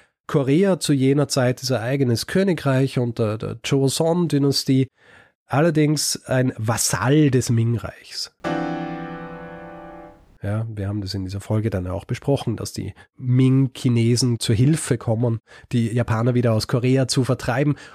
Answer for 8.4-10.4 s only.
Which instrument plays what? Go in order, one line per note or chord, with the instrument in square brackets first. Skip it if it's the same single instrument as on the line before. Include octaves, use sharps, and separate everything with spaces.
[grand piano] E3 F3 C4 D4 F#4